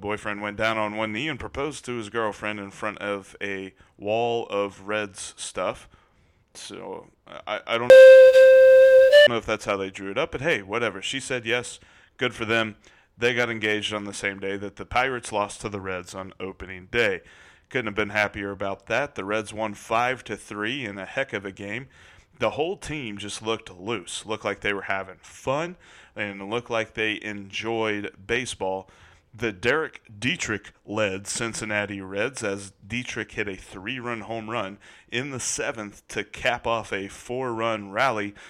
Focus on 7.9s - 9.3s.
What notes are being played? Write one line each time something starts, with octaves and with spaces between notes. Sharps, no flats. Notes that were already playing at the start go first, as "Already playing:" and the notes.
Already playing: C5
C5
D5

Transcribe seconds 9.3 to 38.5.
know if that's how they drew it up, but hey, whatever. She said yes. Good for them. They got engaged on the same day that the Pirates lost to the Reds on opening day. Couldn't have been happier about that. The Reds won five to three in a heck of a game. The whole team just looked loose, looked like they were having fun, and looked like they enjoyed baseball. The Derek Dietrich led Cincinnati Reds as Dietrich hit a three run home run in the seventh to cap off a four run rally